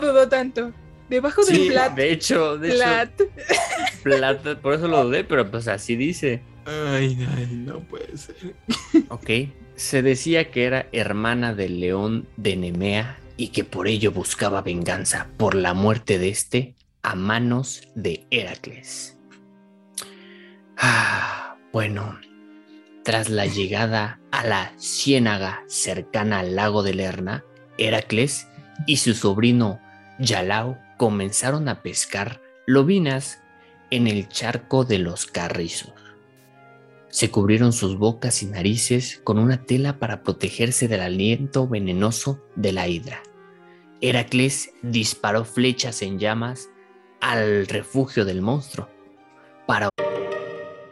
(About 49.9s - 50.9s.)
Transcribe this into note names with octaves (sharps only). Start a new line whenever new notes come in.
G2 A#4 D5
G2
D#5